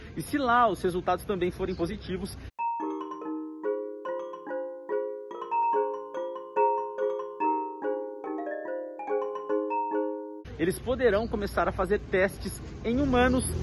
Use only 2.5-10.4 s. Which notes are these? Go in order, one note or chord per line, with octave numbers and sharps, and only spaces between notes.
A#5
D#4 G4 A#4 D6
D6
C6
C6
D#4 A#4
F4 G#4 C5
F4 C5 C6
D6
C6
D4 F4 C5
F4 G#4 C5
F4 A#4 D6
C6
A#5
A#5
D4 G#4 C5 C6
C6
F4 C5 D6
C6
F4 G#4 C5 A#5
C6
F4 G#4 C5 D6
D6
C6
D#4 G4 A#4 A#5
D4 F4 G#4 C5
D#4 G4 A#4 G5
F5
D5
D#5
F4 C5
G#5
D4 G#4 C5 G5
C6
C6
D#4 G#4 C5 C6
A#5
D#4 G#4 C5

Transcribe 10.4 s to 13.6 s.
eles poderão começar a fazer testes em humanos